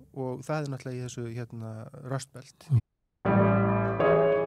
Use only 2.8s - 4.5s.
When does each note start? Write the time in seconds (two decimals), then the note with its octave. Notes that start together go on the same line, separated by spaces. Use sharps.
3.25 A1 G3
3.99 E3 G#4 C#5